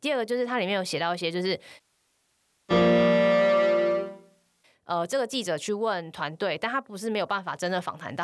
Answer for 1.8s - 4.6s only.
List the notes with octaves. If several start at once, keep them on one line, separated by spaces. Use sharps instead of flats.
F3 G3 A#3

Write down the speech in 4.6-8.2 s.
呃，这个记者去问团队，但他不是没有办法真的访谈到。